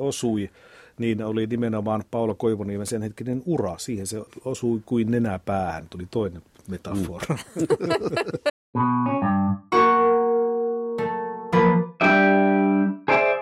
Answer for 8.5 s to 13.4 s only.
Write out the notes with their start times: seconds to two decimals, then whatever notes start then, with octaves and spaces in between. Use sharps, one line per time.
8.75 B2
9.06 C#4
9.22 G2
9.72 A#3 F#4 C#6
10.98 A3
11.52 F3 A#3 B4
12.01 G3 D4 G4 D5 E5
13.08 G#4 C5 D5 E5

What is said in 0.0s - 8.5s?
osui, niin oli nimenomaan Paula Koivuniemen sen hetkinen ura. Siihen se osui kuin nenäpäähän, tuli toinen metafora. Mm.